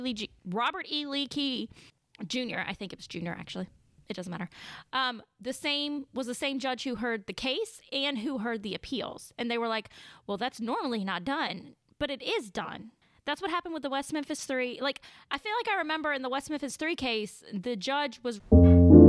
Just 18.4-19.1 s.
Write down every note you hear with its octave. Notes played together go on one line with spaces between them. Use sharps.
F2
E3 A3 D4 F4